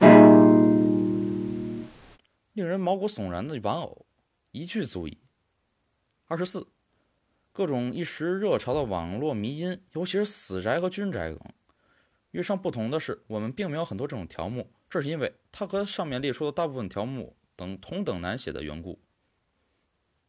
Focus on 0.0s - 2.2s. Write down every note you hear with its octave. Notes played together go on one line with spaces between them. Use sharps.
C2 A#2 G3 D#4 G#4 E5